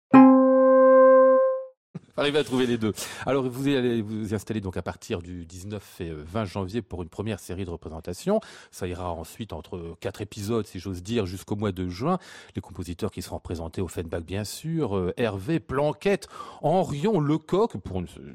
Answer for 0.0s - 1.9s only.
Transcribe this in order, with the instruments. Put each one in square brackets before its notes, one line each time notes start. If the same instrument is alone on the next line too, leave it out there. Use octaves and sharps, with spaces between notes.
[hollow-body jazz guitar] C4 G#5 C6 [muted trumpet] C5